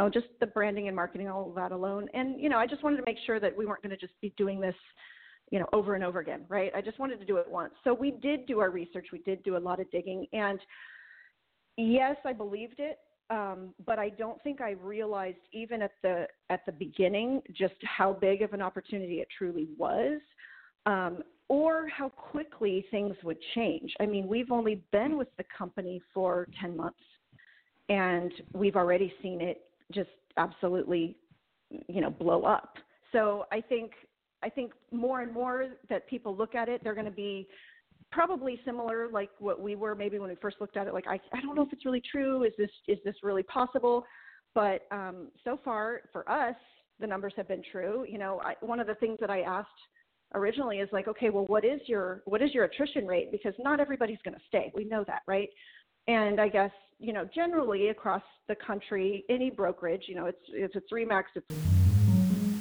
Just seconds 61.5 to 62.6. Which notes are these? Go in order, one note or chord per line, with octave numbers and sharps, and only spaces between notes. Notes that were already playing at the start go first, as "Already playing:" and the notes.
Already playing: D#3
F#2
G#2
F#3
G#3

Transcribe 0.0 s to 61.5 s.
know, just the branding and marketing, all of that alone, and you know, I just wanted to make sure that we weren't going to just be doing this, you know, over and over again, right? I just wanted to do it once. So we did do our research, we did do a lot of digging, and yes, I believed it, um, but I don't think I realized even at the at the beginning just how big of an opportunity it truly was. Um, or how quickly things would change. I mean, we've only been with the company for 10 months and we've already seen it just absolutely, you know, blow up. So I think I think more and more that people look at it, they're going to be probably similar like what we were maybe when we first looked at it like I I don't know if it's really true, is this is this really possible? But um so far for us, the numbers have been true. You know, I, one of the things that I asked originally is like, okay, well, what is your what is your attrition rate? Because not everybody's going to stay. We know that, right? And I guess you know generally across the country, any brokerage, you know, it's if it's Remax, it's